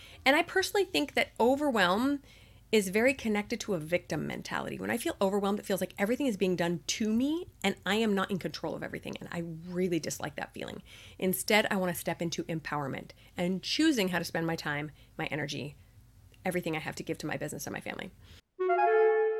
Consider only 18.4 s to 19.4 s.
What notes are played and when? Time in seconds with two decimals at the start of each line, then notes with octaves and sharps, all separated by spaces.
18.60 F#4
18.69 F5
18.78 G#5
18.87 A4